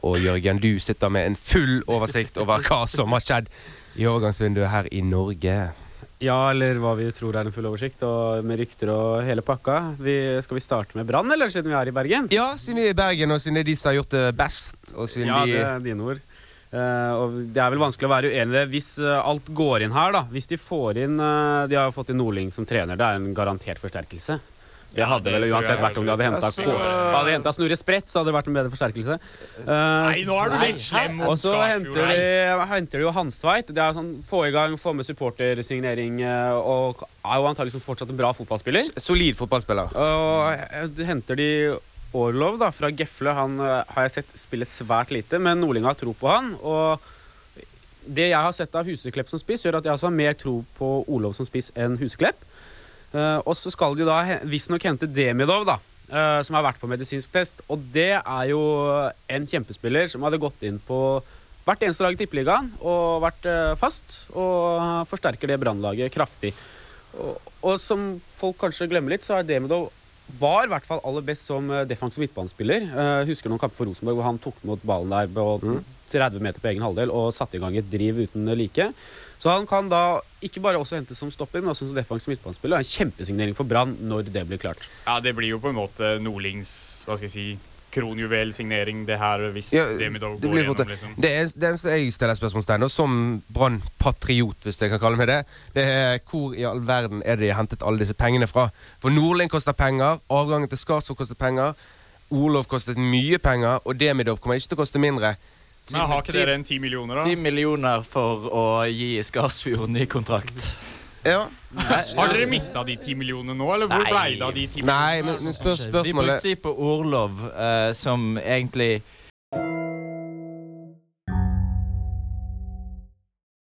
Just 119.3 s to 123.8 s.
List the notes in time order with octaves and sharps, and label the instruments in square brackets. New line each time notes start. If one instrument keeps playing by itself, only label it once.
[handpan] E3 E4 A#4 C#5 E5 F5
[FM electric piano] G1 C2 F#2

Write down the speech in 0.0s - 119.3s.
Og Jørgen, du sitter med en full oversikt over hva som har skjedd i overgangsvinduet her i Norge. Ja, eller hva vi tror er en full oversikt, og med rykter og hele pakka. Vi, skal vi starte med Brann, eller siden vi er i Bergen? Ja, siden vi er i Bergen, og siden det er de som har gjort det best, og siden Ja, det er dine ord. Eh, og det er vel vanskelig å være uenig i det hvis eh, alt går inn her, da. Hvis de får inn eh, De har jo fått inn Nordling som trener, det er en garantert forsterkelse. Det hadde vel uansett vært om de hadde henta Altså, Snurre Sprett, så hadde det vært en bedre forsterkelse. Uh, Nei, nå er du litt slem og så henter de, henter de jo Hanstveit. Det er sånn, Få i gang, få med supportersignering, og er jo antagelig som fortsatt en bra fotballspiller. Solid fotballspiller. Og henter de Orlov da, fra Gefle. Han eh, har jeg sett spille svært lite, men Nordling har tro på han. Og det jeg har sett av Huseklepp som spiss, gjør at jeg også har mer tro på Olov som spiss enn Huseklepp. Eh, og så skal de da visstnok hente Demidov, da, eh, som har vært på medisinsk test. Og det er jo en kjempespiller som hadde gått inn på hvert eneste lag i Tippeligaen og vært fast. Og forsterker det brannlaget kraftig. Og, og som folk kanskje glemmer litt, så er Demidov var i hvert fall aller best som eh, defensiv midtbanespiller. Uh, husker noen kamper for Rosenborg hvor han tok mot ballen der på 30 meter på egen halvdel og satte i gang et driv uten like. Så han kan da ikke bare også hentes som stopper, men også som defensiv midtbanespiller. En kjempesignering for Brann når det blir klart. Ja, det blir jo på en måte Nordlings hva skal jeg si, kronjuvelsignering, det her, hvis Ja, Demidov det går det gjennom, liksom. Det er- eneste jeg stiller spørsmålstegn ved, som Brann-patriot, hvis jeg kan kalle meg det, det er hvor i all verden er det de har hentet alle disse pengene fra? For Nordling koster penger, avgangen til Skarsvåg koster penger, Olov kostet mye penger, og Demidov kommer ikke til å koste mindre. Men har ikke dere en ti millioner, da? Ti millioner for å gi Skarsfjord ny kontrakt. Ja. Har dere mista de ti millionene nå, eller hvor blei ble det av de ti Nei, men, men spør, Vi spørsmålet brukte de på Orlov, uh, som egentlig